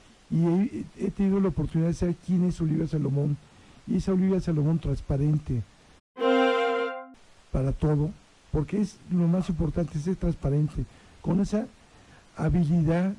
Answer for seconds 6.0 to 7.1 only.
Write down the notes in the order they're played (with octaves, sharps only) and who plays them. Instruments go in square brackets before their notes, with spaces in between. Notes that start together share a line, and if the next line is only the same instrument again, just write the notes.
[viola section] C4 F5 [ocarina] A#4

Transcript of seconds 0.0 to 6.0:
y he, he tenido la oportunidad de saber quién es Olivia Salomón y esa Olivia Salomón transparente